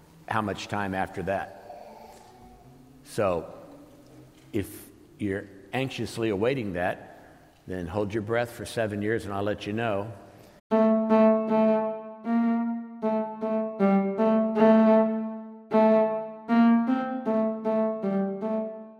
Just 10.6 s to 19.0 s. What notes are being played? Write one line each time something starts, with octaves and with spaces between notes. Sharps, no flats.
A3
A3
A3
A#3
A3
A3
G3
A3
A3
A3
A#3
C4
A3
A3
G3
A3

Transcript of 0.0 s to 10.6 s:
how much time after that. So if you're anxiously awaiting that, then hold your breath for seven years and I'll let you know.